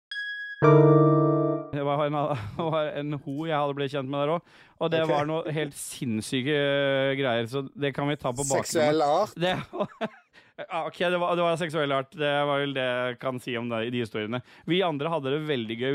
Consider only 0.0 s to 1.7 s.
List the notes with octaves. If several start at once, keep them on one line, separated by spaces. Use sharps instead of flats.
G#6
D3 D#4 E4 A#4 D6